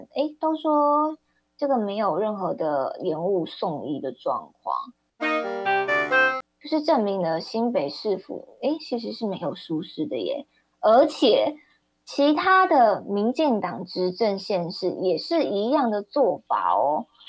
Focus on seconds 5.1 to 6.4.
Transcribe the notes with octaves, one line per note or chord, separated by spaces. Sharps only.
A#3 D#4
G3
C3 G4
D2 D5
C4 C5